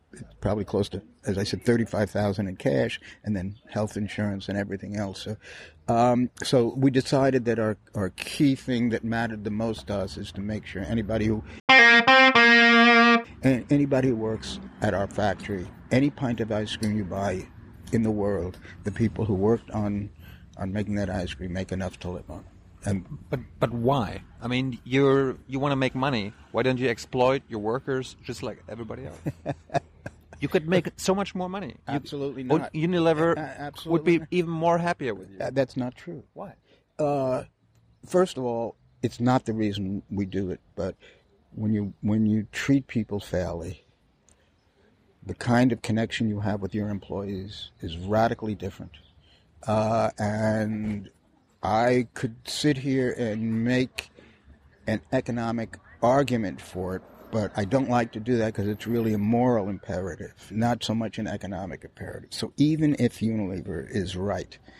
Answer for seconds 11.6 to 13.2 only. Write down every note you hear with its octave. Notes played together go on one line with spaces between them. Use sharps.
C4
A#3
C4
A#3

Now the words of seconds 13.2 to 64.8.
anybody who works at our factory, any pint of ice cream you buy in the world, the people who worked on on making that ice cream make enough to live on. And But but why? I mean, you're you want to make money. Why don't you exploit your workers just like everybody else? you could make so much more money. Absolutely would not. Unilever a- would be not. even more happier with you. uh, that's not true. Why? Uh, first of all, it's not the reason we do it, but when you when you treat people fairly, the kind of connection you have with your employees is radically different. Uh, and I could sit here and make an economic argument for it, but I don't like to do that because it's really a moral imperative, not so much an economic imperative. So even if Unilever is right